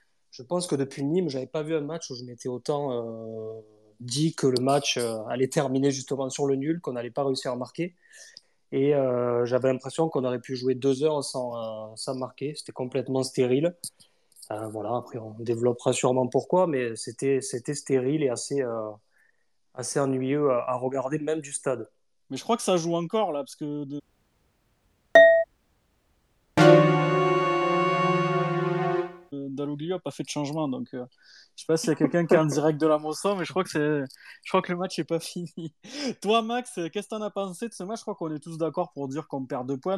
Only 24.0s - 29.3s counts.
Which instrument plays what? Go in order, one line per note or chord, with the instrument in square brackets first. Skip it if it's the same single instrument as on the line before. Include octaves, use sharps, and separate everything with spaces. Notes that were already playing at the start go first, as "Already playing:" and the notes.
[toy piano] E5
[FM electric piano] D#3 [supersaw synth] F3 F4 F#4 [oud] D4 [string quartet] C#5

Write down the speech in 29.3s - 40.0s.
Dalloglio n'a pas fait de changement. Donc, euh, je sais pas s'il y a quelqu'un qui est en direct de la Mossa, mais je crois que je crois que le match n'est pas fini. Toi, Max, qu'est-ce que tu en as pensé de ce match? Je crois qu'on est tous d'accord pour dire qu'on perd deux points.